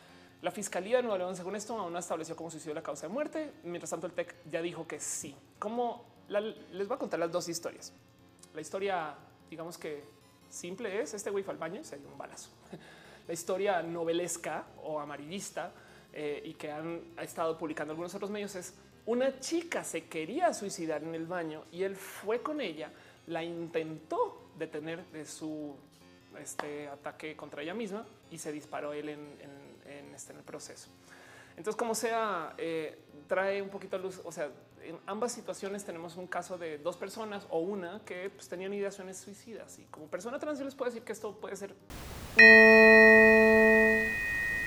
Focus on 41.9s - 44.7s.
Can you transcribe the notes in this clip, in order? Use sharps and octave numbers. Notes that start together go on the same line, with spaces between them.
A3 A#6 B6 D#7